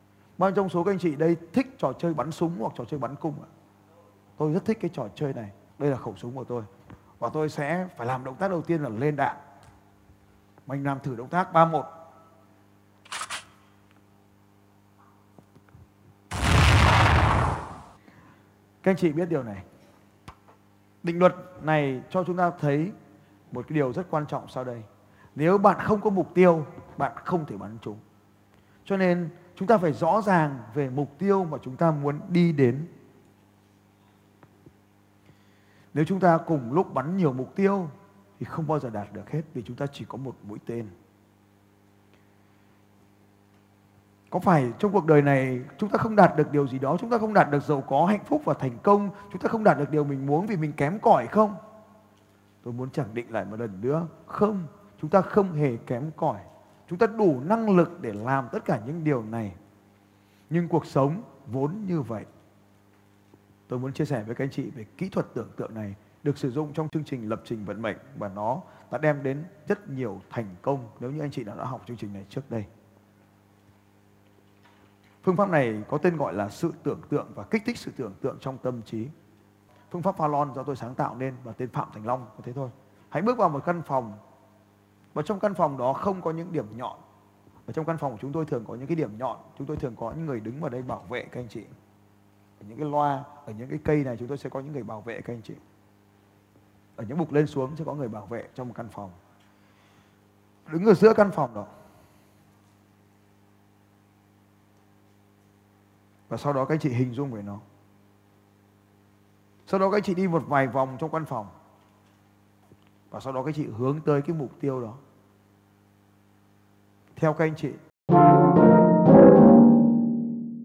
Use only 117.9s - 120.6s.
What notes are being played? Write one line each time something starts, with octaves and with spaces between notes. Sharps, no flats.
D3 F3 F4 A4
C#4 F#4
F3 F#3 A3 D#4 A#4
E3 G3 G#3 C4 C#4 C#5
D#3 G#3 A#3 D4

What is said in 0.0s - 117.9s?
Bao trong số các anh chị đây thích trò chơi bắn súng hoặc trò chơi bắn cung ạ? Tôi rất thích cái trò chơi này. Đây là khẩu súng của tôi. Và tôi sẽ phải làm động tác đầu tiên là lên đạn. Mình làm thử động tác 31. Các anh chị biết điều này. Định luật này cho chúng ta thấy một cái điều rất quan trọng sau đây. Nếu bạn không có mục tiêu, bạn không thể bắn trúng. Cho nên, chúng ta phải rõ ràng về mục tiêu mà chúng ta muốn đi đến. Nếu chúng ta cùng lúc bắn nhiều mục tiêu, thì không bao giờ đạt được hết, vì chúng ta chỉ có một mũi tên. Có phải trong cuộc đời này chúng ta không đạt được điều gì đó, chúng ta không đạt được giàu có, hạnh phúc và thành công, chúng ta không đạt được điều mình muốn vì mình kém cỏi không? Tôi muốn khẳng định lại một lần nữa, không, chúng ta không hề kém cỏi. Chúng ta đủ năng lực để làm tất cả những điều này. Nhưng cuộc sống vốn như vậy. Tôi muốn chia sẻ với các anh chị về kỹ thuật tưởng tượng này được sử dụng trong chương trình lập trình vận mệnh và nó đã đem đến rất nhiều thành công nếu như anh chị đã, đã học chương trình này trước đây. Phương pháp này có tên gọi là sự tưởng tượng và kích thích sự tưởng tượng trong tâm trí. Phương pháp Phalon do tôi sáng tạo nên và tên Phạm Thành Long, có thế thôi. Hãy bước vào một căn phòng và trong căn phòng đó không có những điểm nhọn. Ở trong căn phòng của chúng tôi thường có những cái điểm nhọn, chúng tôi thường có những người đứng vào đây bảo vệ các anh chị. Ở những cái loa, ở những cái cây này chúng tôi sẽ có những người bảo vệ các anh chị. Ở những bục lên xuống sẽ có người bảo vệ trong một căn phòng. Đứng ở giữa căn phòng đó Và sau đó các anh chị hình dung về nó. Sau đó các anh chị đi một vài vòng trong căn phòng. Và sau đó các anh chị hướng tới cái mục tiêu đó. Theo các anh chị,